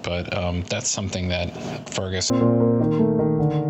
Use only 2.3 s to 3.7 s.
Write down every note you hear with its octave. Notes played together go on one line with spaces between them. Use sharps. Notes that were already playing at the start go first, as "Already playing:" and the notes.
Already playing: A#2 C4
A#2
A#3
D#3
A3
D#3
D3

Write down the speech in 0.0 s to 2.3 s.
But um, that's something that Fergus